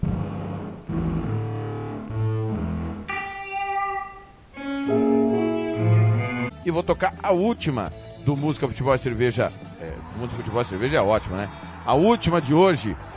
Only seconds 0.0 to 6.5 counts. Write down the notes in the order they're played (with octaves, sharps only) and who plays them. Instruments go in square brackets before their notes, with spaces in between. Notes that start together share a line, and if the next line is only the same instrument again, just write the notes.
[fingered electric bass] G2 D3 F3 G#3
G#1 D#2 G#2 E3
A2 D3
A2
E2 G#3
[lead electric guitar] G4
[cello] C#4
[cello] A#2 [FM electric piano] C#4 G#4 E5
[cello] E4 [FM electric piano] F#4 G#4
[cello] A2 F3
B2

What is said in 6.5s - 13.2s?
e vou tocar a última do Música Futebol e Cerveja. É, Futebol e Cerveja é ótimo, né? A última de hoje